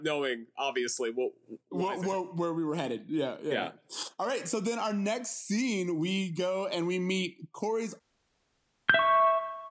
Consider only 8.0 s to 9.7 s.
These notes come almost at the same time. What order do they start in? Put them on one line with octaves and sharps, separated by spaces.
G6 E5 C#6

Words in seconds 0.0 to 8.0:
knowing obviously what Where, where, where we were headed. Yeah, yeah. Yeah. All right. So then our next scene, we go and we meet Corey's